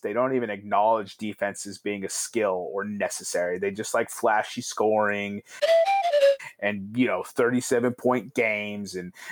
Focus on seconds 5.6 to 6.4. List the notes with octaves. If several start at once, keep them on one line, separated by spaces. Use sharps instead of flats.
D5
E5
G5
F5
D5
C#5